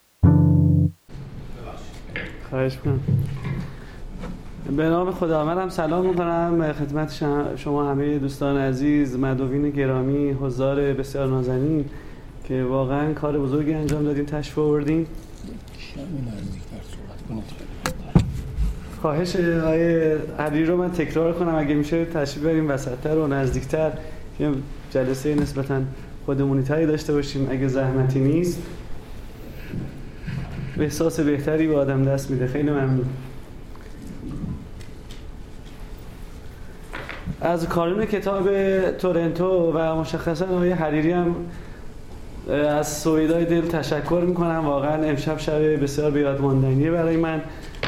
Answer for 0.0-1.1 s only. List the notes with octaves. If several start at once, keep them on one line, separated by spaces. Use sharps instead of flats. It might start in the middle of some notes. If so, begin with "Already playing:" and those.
F#2 C#3 E3 D4